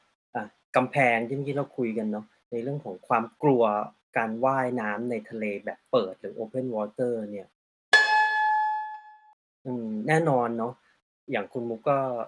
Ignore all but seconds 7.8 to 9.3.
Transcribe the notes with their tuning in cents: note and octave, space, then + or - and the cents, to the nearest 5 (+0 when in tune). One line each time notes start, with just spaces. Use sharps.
A5 -45